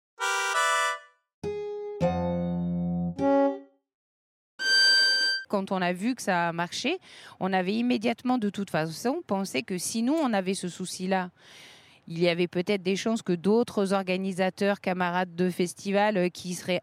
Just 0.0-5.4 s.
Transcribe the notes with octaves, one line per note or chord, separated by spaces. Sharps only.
G4 A#4 B4
B4 D5 E5
G#4
F2 F3 F#5
C#4 G4
G6